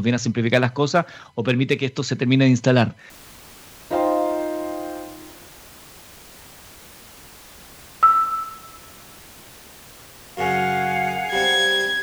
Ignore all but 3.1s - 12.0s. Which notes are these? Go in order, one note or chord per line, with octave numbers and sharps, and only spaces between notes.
D#4 F4 C5 F5 G5 C6
E6
F#2 C#3 C#4 G#4 F5 F#5
G3 C4 G#6